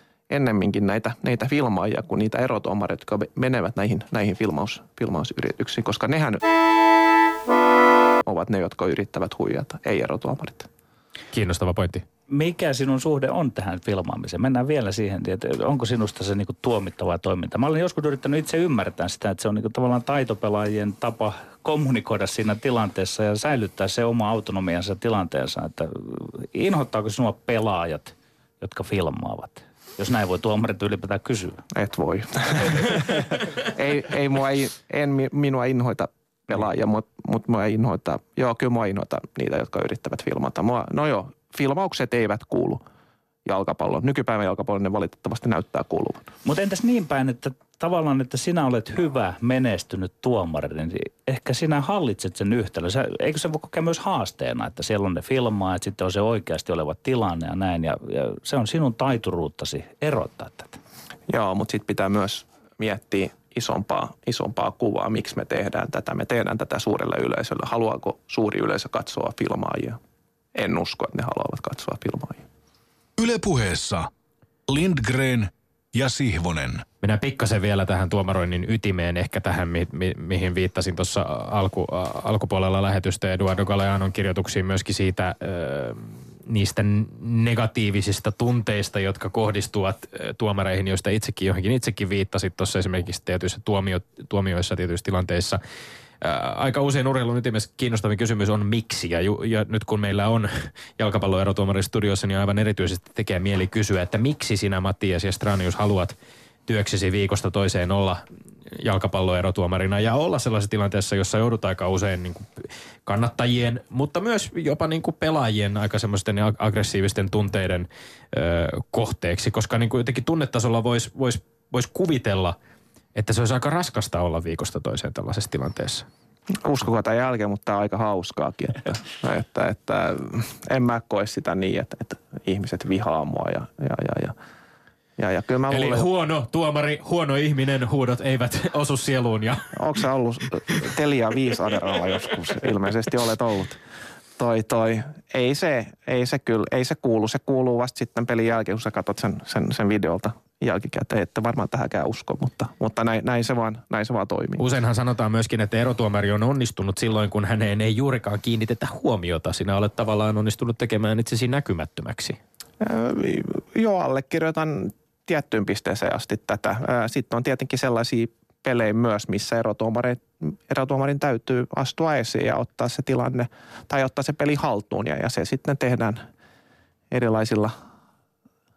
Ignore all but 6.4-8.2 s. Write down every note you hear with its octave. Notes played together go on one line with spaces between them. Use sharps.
E4 A4 E5 A5
B3 D4 F4 A4 E5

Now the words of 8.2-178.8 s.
ovat ne, jotka yrittävät huijata, ei erotuomarit. Kiinnostava pointti mikä sinun suhde on tähän filmaamiseen? Mennään vielä siihen, että onko sinusta se niin tuomittavaa toiminta? Mä olen joskus yrittänyt itse ymmärtää sitä, että se on niin tavallaan taitopelaajien tapa kommunikoida siinä tilanteessa ja säilyttää se oma autonomiansa tilanteensa. Että inhottaako sinua pelaajat, jotka filmaavat? Jos näin voi tuomarit ylipäätään kysyä. Et voi. ei, ei, mua, ei, en minua inhoita pelaajia, mutta mut mua inhoita, joo kyllä mua inhoita niitä, jotka yrittävät filmata. Mua, no joo, filmaukset eivät kuulu jalkapallon. Nykypäivän jalkapallon ne valitettavasti näyttää kuuluvan. Mutta entäs niin päin, että tavallaan, että sinä olet hyvä, menestynyt tuomari, niin ehkä sinä hallitset sen yhtälön. Sä, eikö se voi kokea myös haasteena, että siellä on ne filmaa, että sitten on se oikeasti oleva tilanne ja näin. Ja, ja se on sinun taituruuttasi erottaa tätä. Joo, mutta sitten pitää myös miettiä isompaa, isompaa kuvaa, miksi me tehdään tätä. Me tehdään tätä suurelle yleisölle. Haluaako suuri yleisö katsoa filmaajia? en usko, että ne haluavat katsoa filmaajia. Ylepuheessa Lindgren ja Sihvonen. Mennään pikkasen vielä tähän tuomaroinnin ytimeen, ehkä tähän, mi- mi- mihin viittasin tuossa alku, alkupuolella lähetystä Eduardo Galeanon kirjoituksiin myöskin siitä ö, niistä negatiivisista tunteista, jotka kohdistuvat tuomareihin, joista itsekin johonkin itsekin viittasit tuossa esimerkiksi tietyissä tuomio, tuomioissa tietyissä tilanteissa– aika usein urheilun ytimessä kiinnostavin kysymys on miksi. Ja, ju, ja nyt kun meillä on jalkapalloerotuomari studiossa, niin aivan erityisesti tekee mieli kysyä, että miksi sinä Mattias ja Stranius haluat työksesi viikosta toiseen olla jalkapalloerotuomarina ja olla sellaisessa tilanteessa, jossa joudut aika usein niin kuin kannattajien, mutta myös jopa niin kuin pelaajien aika semmoisten aggressiivisten tunteiden ö, kohteeksi, koska niin kuin jotenkin tunnetasolla voisi vois, vois kuvitella– että se olisi aika raskasta olla viikosta toiseen tällaisessa tilanteessa. Uskokaa tämän jälkeen, mutta tämä on aika hauskaakin. Että, että, että, en mä koe sitä niin, että, että ihmiset vihaa mua ja, ja, ja, ja ja, ja kyllä mä Eli luulen, huono tuomari, huono ihminen, huudot eivät osu sieluun. Ja... Onko sä ollut Telia 5 Aderalla joskus? Ilmeisesti olet ollut. Toi, toi. Ei se, ei se kyllä, ei se kuulu. Se kuuluu vasta sitten pelin jälkeen, kun sä katsot sen, sen, sen videolta jälkikäteen, että varmaan tähänkään usko, mutta, mutta näin, näin, se vaan, näin se vaan toimii. Useinhan sanotaan myöskin, että erotuomari on onnistunut silloin, kun häneen ei juurikaan kiinnitetä huomiota. Sinä olet tavallaan onnistunut tekemään itsesi näkymättömäksi. joo, allekirjoitan tiettyyn pisteeseen asti tätä. Sitten on tietenkin sellaisia pelejä myös, missä erotuomarin, erotuomarin täytyy astua esiin ja ottaa se tilanne tai ottaa se peli haltuun ja, ja se sitten tehdään erilaisilla